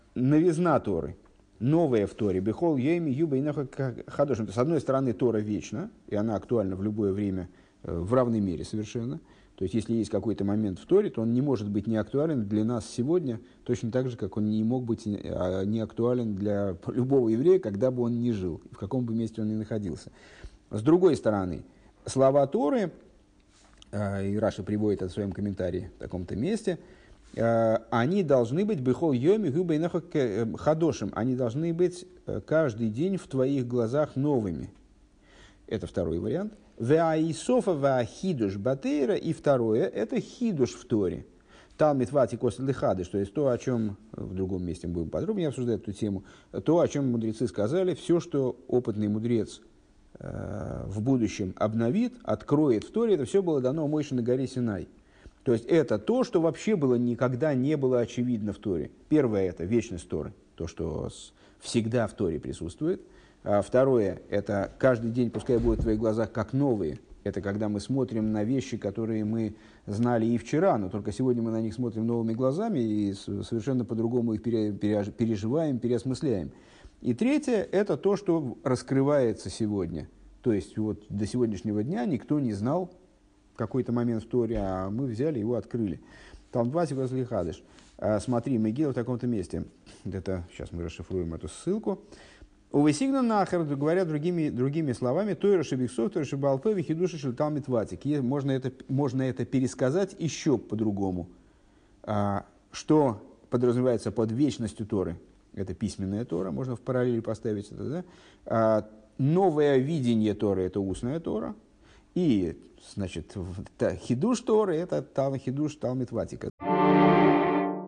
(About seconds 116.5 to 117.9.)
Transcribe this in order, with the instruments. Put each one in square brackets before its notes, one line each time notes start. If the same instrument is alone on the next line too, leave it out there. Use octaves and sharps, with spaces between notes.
[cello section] D#3 F#3 D4 F4 G4 A4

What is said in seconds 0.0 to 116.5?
новизна Торы, новая в Торе, Бехол Ейми Юба и Хадошим. С одной стороны, Тора вечна, и она актуальна в любое время э, в равной мере совершенно. То есть, если есть какой-то момент в Торе, то он не может быть не для нас сегодня, точно так же, как он не мог быть а, не для любого еврея, когда бы он ни жил, в каком бы месте он ни находился. С другой стороны, слова Торы, э, и Раша приводит это в своем комментарии в таком-то месте– они должны быть бихол йоми губейнахо э, хадошим, они должны быть э, каждый день в твоих глазах новыми. Это второй вариант. Веаисофа веахидуш батейра. И второе, это хидуш в Торе. Талмит вати косл лихады, то есть то, о чем в другом месте будем подробнее обсуждать эту тему, то, о чем мудрецы сказали, все, что опытный мудрец э, в будущем обновит, откроет в Торе, это все было дано Мойше на горе Синай. То есть это то, что вообще было никогда не было очевидно в Торе. Первое это вечность Торы, то, что всегда в Торе присутствует. А второе это каждый день пускай будет в твоих глазах как новые, это когда мы смотрим на вещи, которые мы знали и вчера, но только сегодня мы на них смотрим новыми глазами и совершенно по-другому их переживаем, переосмысляем. И третье– это то, что раскрывается сегодня. То есть вот до сегодняшнего дня никто не знал какой-то момент в а мы взяли его открыли. Там два возле Хадыш. А, смотри, Мегила в таком-то месте. Это, сейчас мы расшифруем эту ссылку. Увесигна нахер, говоря другими, другими словами, Тойра Шебиксов, Тойра Шебалпе, Вихидуши Шельталмит Ватик. Можно это, можно это пересказать еще по-другому. А, что подразумевается под вечностью Торы? Это письменная Тора, можно в параллели поставить это. Да? А, новое видение Торы– это устная Тора. И, значит, хидуш Торы– это тал, хидуш Талмит Ватика.